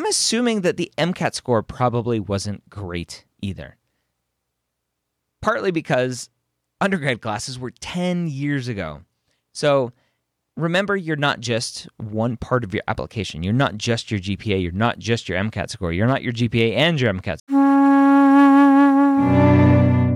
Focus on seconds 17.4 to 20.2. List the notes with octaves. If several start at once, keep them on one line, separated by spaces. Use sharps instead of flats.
C#4
F#2 B2 D4